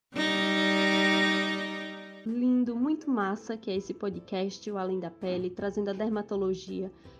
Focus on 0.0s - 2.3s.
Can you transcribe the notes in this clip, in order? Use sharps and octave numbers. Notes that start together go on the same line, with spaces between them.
G3 D#4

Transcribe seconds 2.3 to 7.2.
lindo, muito massa, que é esse podcast, o Além da Pele, trazendo a dermatologia